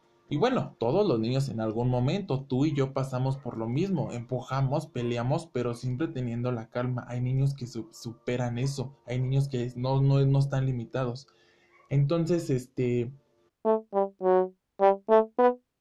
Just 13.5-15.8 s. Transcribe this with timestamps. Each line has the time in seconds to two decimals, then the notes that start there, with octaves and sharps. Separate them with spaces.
13.66 A3
13.94 G3
14.23 F#3
14.81 G3
15.10 A3
15.39 B3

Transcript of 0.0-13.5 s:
y bueno, todos los niños en algún momento, tú y yo pasamos por lo mismo, empujamos, peleamos, pero siempre teniendo la calma. Hay niños que superan eso, hay niños que no, no, no están limitados. Entonces, este,